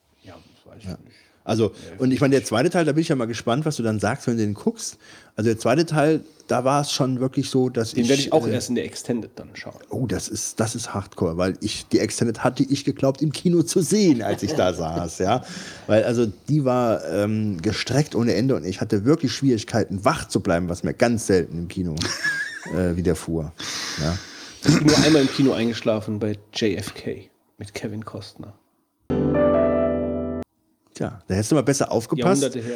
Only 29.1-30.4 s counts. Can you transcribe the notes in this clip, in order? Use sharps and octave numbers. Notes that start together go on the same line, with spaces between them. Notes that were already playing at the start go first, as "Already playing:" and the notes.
Already playing: E2 D3 G3 C4 A4
D5
E5
E5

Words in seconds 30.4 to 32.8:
Tja, da hättest du mal besser aufgepasst.